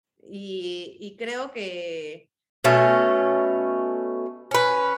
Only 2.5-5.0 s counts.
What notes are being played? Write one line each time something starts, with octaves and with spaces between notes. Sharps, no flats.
B2 A3 C#4
C#4 B4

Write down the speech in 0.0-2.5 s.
Y, creo que,